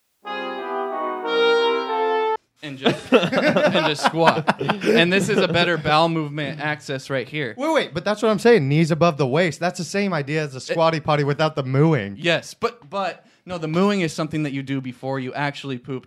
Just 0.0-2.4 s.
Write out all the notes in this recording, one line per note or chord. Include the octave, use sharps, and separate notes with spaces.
G3 C4 F4 G#4
B3 E4 G4
G#3 B3 D#4 F#4
G3 C4 D#4 A#4
C4 E4 G4
C4 F4 A4